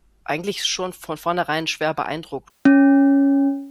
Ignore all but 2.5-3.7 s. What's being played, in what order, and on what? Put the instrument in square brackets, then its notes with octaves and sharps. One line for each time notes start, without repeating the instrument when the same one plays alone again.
[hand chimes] C#4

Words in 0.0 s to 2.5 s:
eigentlich schon von vornherein schwer beeindruckt.